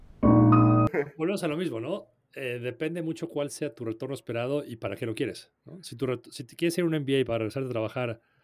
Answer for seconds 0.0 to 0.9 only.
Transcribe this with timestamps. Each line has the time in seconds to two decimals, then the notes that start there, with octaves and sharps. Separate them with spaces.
0.23 A#1 A#2 G#3 D#4 C#6
0.52 D#6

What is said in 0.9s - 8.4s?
Volvemos a lo mismo, ¿no? Eh, depende mucho cuál sea tu retorno esperado y para qué lo quieres. ¿no? Si, tu si te quieres ir a un MBA para regresar a trabajar